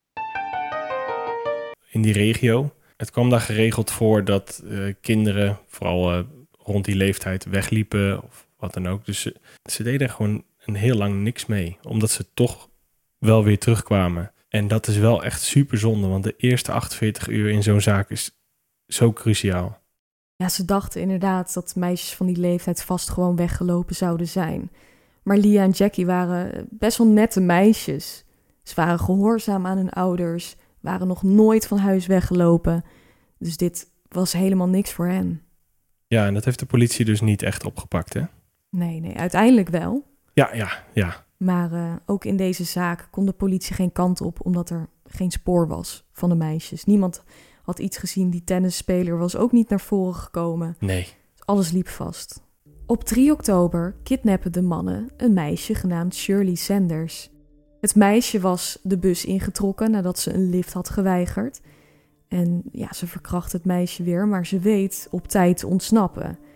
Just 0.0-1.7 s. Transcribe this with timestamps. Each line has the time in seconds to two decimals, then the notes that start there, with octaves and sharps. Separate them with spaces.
0.17 A5
0.35 G5
0.53 F#5
0.72 D#5
0.90 C5
1.08 A#4
1.27 A#4
1.45 D5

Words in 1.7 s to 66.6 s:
in die regio. Het kwam daar geregeld voor dat eh, kinderen, vooral eh, rond die leeftijd, wegliepen of wat dan ook. Dus ze, ze deden er gewoon een heel lang niks mee, omdat ze toch wel weer terugkwamen. En dat is wel echt super zonde, want de eerste 48 uur in zo'n zaak is zo cruciaal. Ja, ze dachten inderdaad dat meisjes van die leeftijd vast gewoon weggelopen zouden zijn. Maar Lia en Jackie waren best wel nette meisjes. Ze waren gehoorzaam aan hun ouders, waren nog nooit van huis weggelopen. Dus dit was helemaal niks voor hen. Ja, en dat heeft de politie dus niet echt opgepakt, hè? Nee, nee, uiteindelijk wel. Ja, ja, ja. Maar eh, ook in deze zaak kon de politie geen kant op, omdat er geen spoor was van de meisjes. Niemand had iets gezien. Die tennisspeler was ook niet naar voren gekomen. Nee. Alles liep vast. Op 3 oktober kidnappen de mannen een meisje genaamd Shirley Sanders. Het meisje was de bus ingetrokken nadat ze een lift had geweigerd. En ja, ze verkracht het meisje weer, maar ze weet op tijd te ontsnappen.